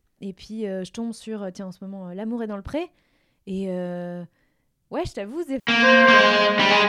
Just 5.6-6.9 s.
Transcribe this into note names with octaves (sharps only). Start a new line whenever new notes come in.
A#3
C5
A#3
G#3
G3
G#3